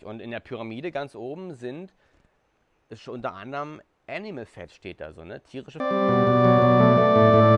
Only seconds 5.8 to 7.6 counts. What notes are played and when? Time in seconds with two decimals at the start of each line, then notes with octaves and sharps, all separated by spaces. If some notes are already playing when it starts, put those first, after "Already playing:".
Already playing: C4 D5
5.91 G3
6.09 B2
6.27 B2
6.45 F#3
6.62 B2
6.80 A3
6.97 A3
7.15 A2
7.33 A2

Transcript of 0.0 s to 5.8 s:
Und in der Pyramide ganz oben sind unter anderem Animal Fat steht da so, ne? tierische